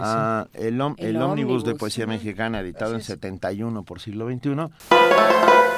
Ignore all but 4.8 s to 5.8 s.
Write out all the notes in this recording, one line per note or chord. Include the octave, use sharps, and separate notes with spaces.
F3 B4
C#5
A3
C5
F3
B4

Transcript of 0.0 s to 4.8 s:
sí. Ah, el, om- El el ómnibus de poesía mexicana, editado en Así es. 71 por siglo XXI,